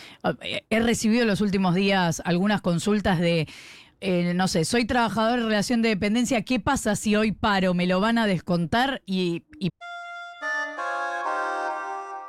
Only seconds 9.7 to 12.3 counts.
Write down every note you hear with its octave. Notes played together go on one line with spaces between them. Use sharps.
F5
D4 D5 D#5
F4 C5 C#5 G#5
D#4 F4 G4 C5
G4